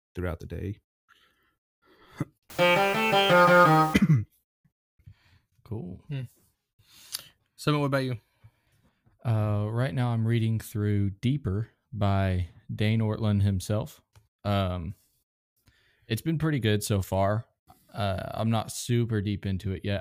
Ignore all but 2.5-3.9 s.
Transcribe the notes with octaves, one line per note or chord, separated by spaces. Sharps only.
F3
G3
A3
G3
F3
F3
D#3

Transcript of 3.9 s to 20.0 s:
Cool. Summit, what about you? Uh, right now, I'm reading through Deeper by Dane Ortlund himself. Um, it's been pretty good so far. Uh, I'm not super deep into it yet.